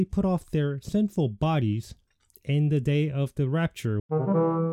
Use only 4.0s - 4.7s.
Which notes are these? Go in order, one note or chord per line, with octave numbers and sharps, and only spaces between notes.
D#3
C3
G3
E3